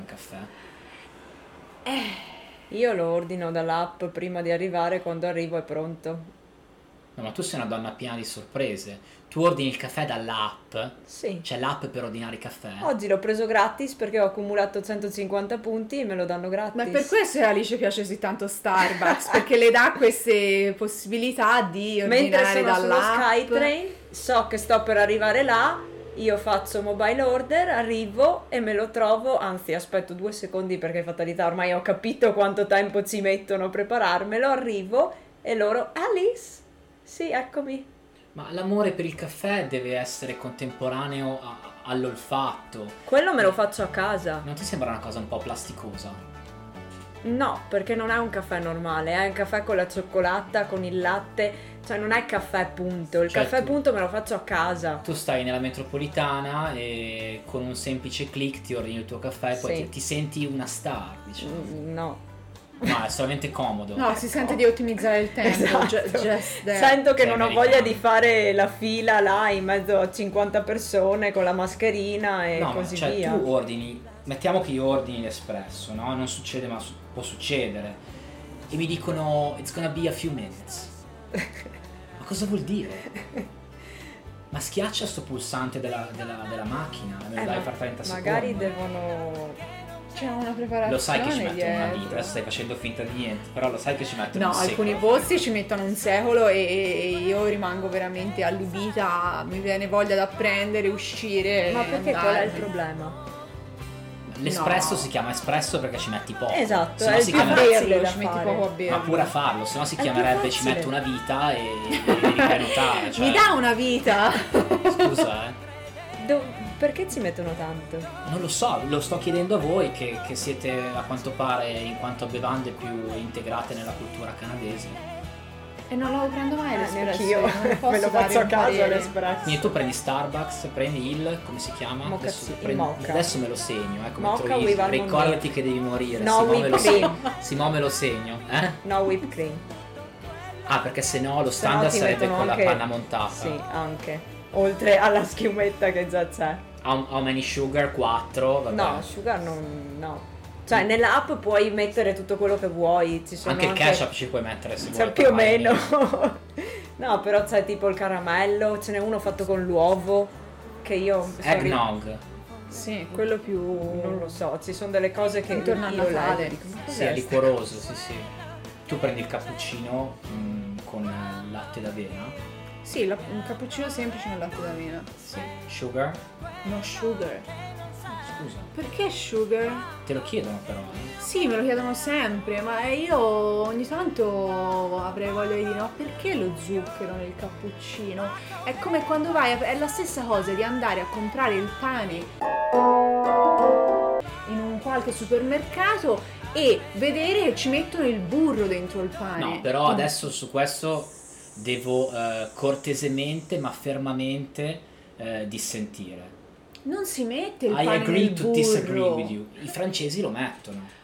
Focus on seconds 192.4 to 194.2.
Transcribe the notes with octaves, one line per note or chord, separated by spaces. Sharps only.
C#5 D#5 A5
B3 A4 F#5
B4 D5 F5
E4
A#3 C4
G4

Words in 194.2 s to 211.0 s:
in un qualche supermercato e vedere che ci mettono il burro dentro il pane. No, però adesso su questo devo eh, cortesemente ma fermamente eh, dissentire. Non si mette il I pane agree nel to burro. disagree with you. I francesi lo mettono.